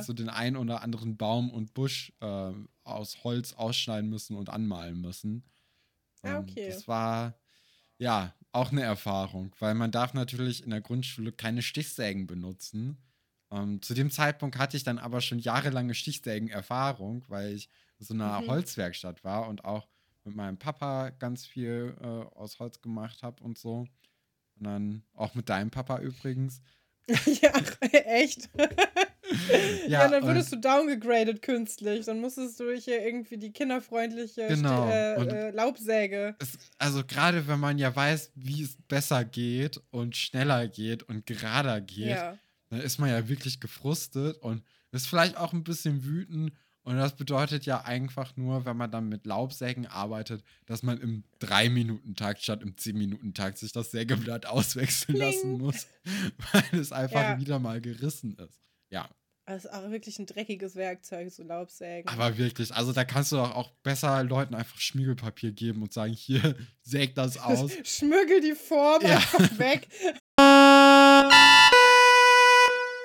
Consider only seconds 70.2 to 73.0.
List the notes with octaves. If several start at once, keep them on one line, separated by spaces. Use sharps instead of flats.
C#4
A5 B5 F6
B4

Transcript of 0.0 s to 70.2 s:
so den einen oder anderen Baum und Busch äh, aus Holz ausschneiden müssen und anmalen müssen. Ah, ähm, okay. Das war, ja, auch eine Erfahrung, weil man darf natürlich in der Grundschule keine Stichsägen benutzen. Ähm, zu dem Zeitpunkt hatte ich dann aber schon jahrelange Stichsägen-Erfahrung, weil ich in so einer mhm. Holzwerkstatt war und auch mit meinem Papa ganz viel äh, aus Holz gemacht habe und so. Und dann auch mit deinem Papa übrigens. ja, echt? ja, ja, dann wurdest du downgegradet künstlich. Dann musstest du hier irgendwie die kinderfreundliche genau. äh, äh, Laubsäge. Es, also gerade wenn man ja weiß, wie es besser geht und schneller geht und gerader geht, ja. dann ist man ja wirklich gefrustet und ist vielleicht auch ein bisschen wütend. Und das bedeutet ja einfach nur, wenn man dann mit Laubsägen arbeitet, dass man im 3-Minuten-Takt statt im 10-Minuten-Takt sich das Sägeblatt auswechseln Kling. lassen muss, weil es einfach ja. wieder mal gerissen ist. Ja, das ist auch wirklich ein dreckiges Werkzeug, so Laubsägen. Aber wirklich, also da kannst du doch auch besser Leuten einfach Schmiegelpapier geben und sagen, hier, säg das aus. Schmüggel die Form ja. einfach weg.